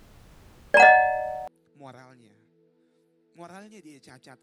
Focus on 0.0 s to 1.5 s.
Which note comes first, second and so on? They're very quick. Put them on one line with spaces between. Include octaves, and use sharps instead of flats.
D5 A#5 F#5 D#5